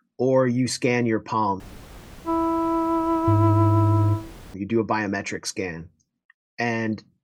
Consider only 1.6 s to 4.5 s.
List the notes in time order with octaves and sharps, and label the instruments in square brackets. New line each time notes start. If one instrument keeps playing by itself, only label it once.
[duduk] E4
[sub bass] G#2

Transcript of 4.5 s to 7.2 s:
You do a biometric scan. And